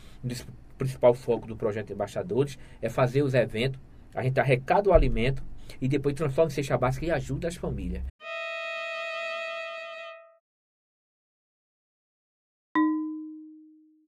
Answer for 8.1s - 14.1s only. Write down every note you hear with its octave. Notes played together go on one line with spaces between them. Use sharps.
D#5 E5
D#4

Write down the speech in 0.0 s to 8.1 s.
dos principal foco do projeto Embaixadores, é fazer os eventos, a gente arrecada o alimento e depois transforma em cesta básica e ajuda as famílias.